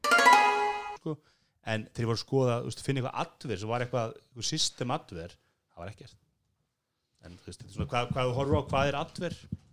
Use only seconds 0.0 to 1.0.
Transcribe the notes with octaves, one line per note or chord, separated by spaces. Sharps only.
D5
F5
C#5
B5
G#4